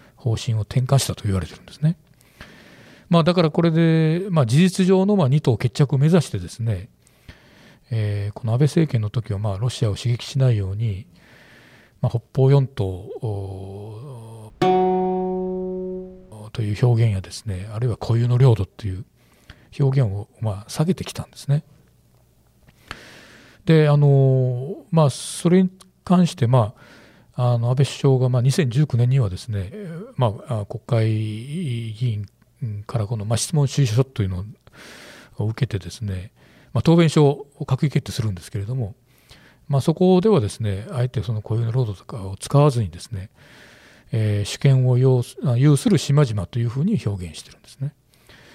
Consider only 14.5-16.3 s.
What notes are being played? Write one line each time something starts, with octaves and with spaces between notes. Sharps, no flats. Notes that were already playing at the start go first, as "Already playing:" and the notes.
F#3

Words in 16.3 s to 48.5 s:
という表現やですねあるいは固有の領土という表現をま下げてきたんですね。であのまあそれに 関してまああの安倍首相がま2019年にはですね、まあ、国会議員からこのま質問指示書というのを受けてですね、まあ、答弁書を閣議決定するんですけれども、まあ、そこではですねあえてその固有の領土とかを使わずにですね、えー主権を要す有する島々というふうに表現してるんですね。